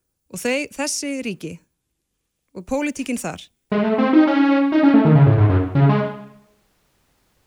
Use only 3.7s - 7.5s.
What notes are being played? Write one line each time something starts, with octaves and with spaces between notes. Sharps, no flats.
G#3
A3
C4
D#4
C#4
D#4
C#4
A3
D#3
C#3
A2
G#2
F#2
C#3
G#3